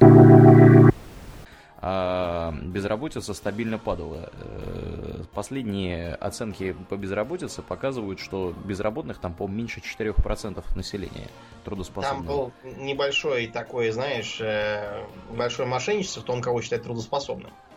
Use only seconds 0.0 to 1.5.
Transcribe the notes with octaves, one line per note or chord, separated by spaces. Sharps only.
A#2 D3 E4 F#4 G4